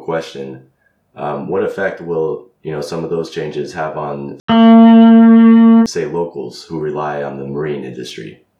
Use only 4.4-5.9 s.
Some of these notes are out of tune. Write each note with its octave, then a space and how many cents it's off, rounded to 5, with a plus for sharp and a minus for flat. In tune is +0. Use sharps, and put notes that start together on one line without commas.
A#3 -40